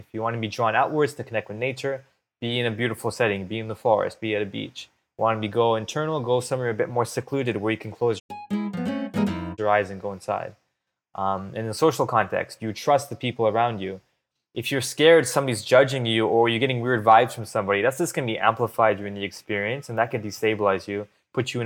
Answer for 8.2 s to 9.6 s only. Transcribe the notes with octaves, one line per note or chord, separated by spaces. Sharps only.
G#5
G#3 E4
F3 B3
A3 C4 C#4
E3 G3 G#3 A#3 D#5
F2 D#4 E4